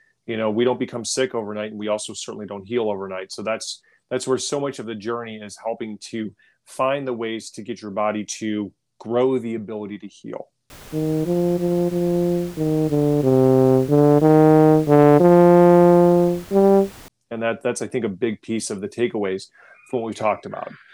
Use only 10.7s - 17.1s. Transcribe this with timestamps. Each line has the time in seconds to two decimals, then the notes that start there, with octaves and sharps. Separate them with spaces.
10.93 D#3
11.26 F3
11.59 F3
11.92 F3
12.57 D#3
12.90 D3
13.23 C3
13.89 D3
14.22 D#3
14.88 D3
15.20 F3
16.52 G3